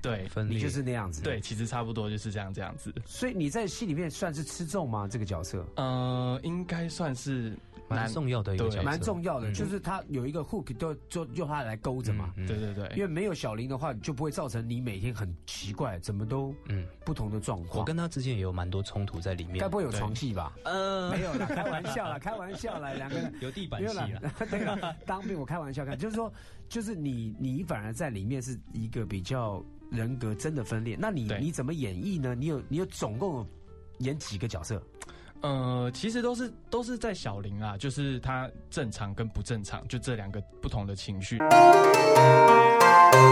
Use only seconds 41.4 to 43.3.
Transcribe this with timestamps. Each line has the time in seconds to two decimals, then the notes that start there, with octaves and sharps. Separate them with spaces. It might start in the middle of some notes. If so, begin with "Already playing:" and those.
Already playing: D#3
41.51 C#4 F4
41.73 G4
41.84 D#3
41.94 A4
42.15 C3 A#4
42.48 A#3
42.80 F3 C5
43.12 C3 C5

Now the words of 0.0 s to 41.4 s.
对，分你就是那样子。对，其实差不多就是这样这样子。所以你在戏里面算是吃重吗？这个角色？呃，应该算是。蛮重要的一个角色，蛮重要的，就是他有一个 hook，就就用它来勾着嘛。对对对，因为没有小林的话，就不会造成你每天很奇怪，怎么都嗯不同的状况。我跟他之间也有蛮多冲突在里面。该不会有床戏吧？呃，没有啦，开玩笑啦，开玩笑啦，两个人 有地板戏啊。对了，当兵我开玩笑看，就是说，就是你你反而在里面是一个比较人格真的分裂。那你你怎么演绎呢？你有你有总共演几个角色？呃，其实都是都是在小林啊，就是他正常跟不正常，就这两个不同的情绪。